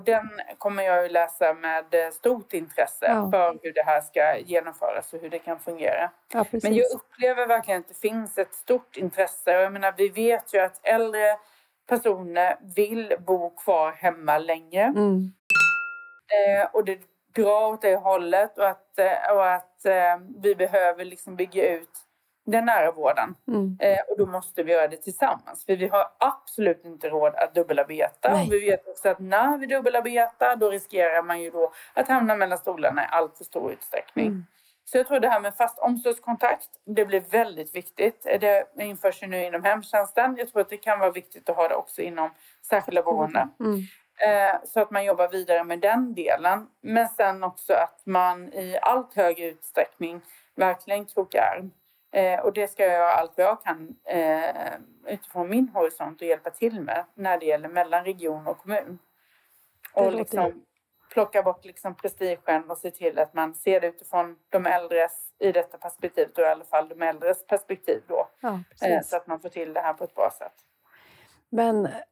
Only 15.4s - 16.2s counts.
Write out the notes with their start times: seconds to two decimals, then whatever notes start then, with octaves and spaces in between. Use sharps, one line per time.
15.50 E7
15.55 F6
15.60 E7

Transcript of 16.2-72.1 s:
Eh, och det dra åt det hållet och att, eh, och att eh, vi behöver liksom bygga ut den nära vården. Mm. Eh, och då måste vi göra det tillsammans. För vi har absolut inte råd att dubbelarbeta. Nej. Vi vet också att när vi dubbelarbetar då riskerar man ju då att hamna mellan stolarna i allt för stor utsträckning. Mm. Så jag tror det här med fast omsorgskontakt, det blir väldigt viktigt. Det införs ju nu inom hemtjänsten. Jag tror att det kan vara viktigt att ha det också inom särskilda boenden. Mm. Eh, så att man jobbar vidare med den delen. Men sen också att man i allt högre utsträckning verkligen krokar arm. Eh, och det ska jag göra allt vad jag kan eh, utifrån min horisont och hjälpa till med när det gäller mellan region och kommun. Och liksom plocka bort liksom prestigen och se till att man ser det utifrån de äldres, i detta perspektiv då i alla fall de äldres perspektiv då. Ja, så att man får till det här på ett bra sätt. Men